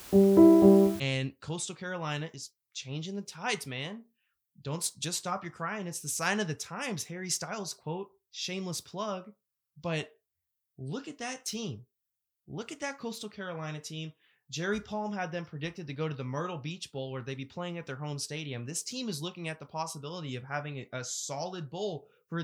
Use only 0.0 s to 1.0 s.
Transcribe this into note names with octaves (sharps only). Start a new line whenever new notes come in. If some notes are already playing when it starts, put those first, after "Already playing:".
G3
E4
G3